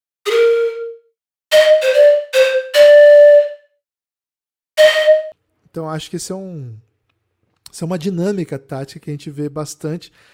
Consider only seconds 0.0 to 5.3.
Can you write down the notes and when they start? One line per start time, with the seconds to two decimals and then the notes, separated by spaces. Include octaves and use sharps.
0.26 G#4
0.31 A#4
1.52 D#5
1.82 C5
1.94 D5
2.34 C5
2.74 D5
4.78 D#5